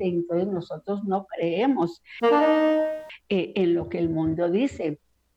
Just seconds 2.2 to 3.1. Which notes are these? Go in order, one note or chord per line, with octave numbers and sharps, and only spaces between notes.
A#3
D4
D#4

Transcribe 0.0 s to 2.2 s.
Entonces nosotros no creemos